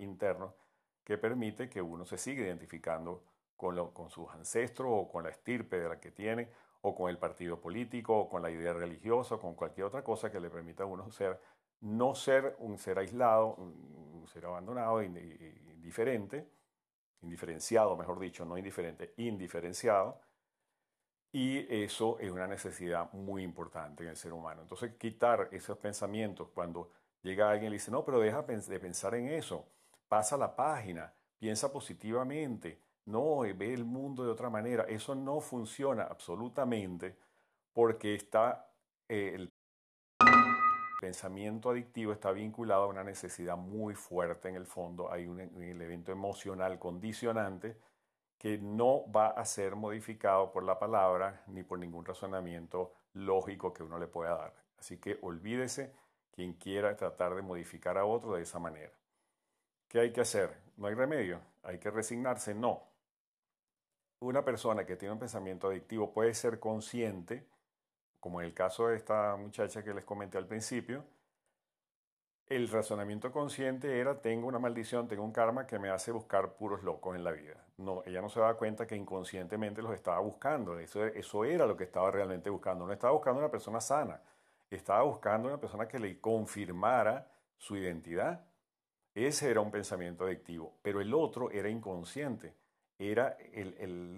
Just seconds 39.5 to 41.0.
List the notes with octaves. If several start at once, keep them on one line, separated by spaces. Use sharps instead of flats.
D#6
B6
D#6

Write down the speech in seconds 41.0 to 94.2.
pensamiento adictivo está vinculado a una necesidad muy fuerte en el fondo. Hay un, un evento emocional condicionante que no va a ser modificado por la palabra ni por ningún razonamiento lógico que uno le pueda dar. Así que olvídese quien quiera tratar de modificar a otro de esa manera. ¿Qué hay que hacer? ¿No hay remedio? ¿Hay que resignarse? No una persona que tiene un pensamiento adictivo puede ser consciente, como en el caso de esta muchacha que les comenté al principio, el razonamiento consciente era tengo una maldición, tengo un karma que me hace buscar puros locos en la vida. No, ella no se daba cuenta que inconscientemente los estaba buscando. Eso, eso era lo que estaba realmente buscando. No estaba buscando una persona sana, estaba buscando una persona que le confirmara su identidad. Ese era un pensamiento adictivo, pero el otro era inconsciente era el,